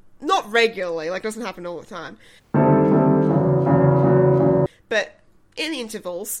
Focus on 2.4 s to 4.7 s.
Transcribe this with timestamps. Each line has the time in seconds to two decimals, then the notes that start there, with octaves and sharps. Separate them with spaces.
2.54 D#3 G3 C4 E4 A4
2.91 D#3 G3 C4 E4 A4
3.29 E2 C#3 F#3
3.66 E2 C#3 F#3
4.03 E2 C#3 F#3
4.40 E2 C#3 F#3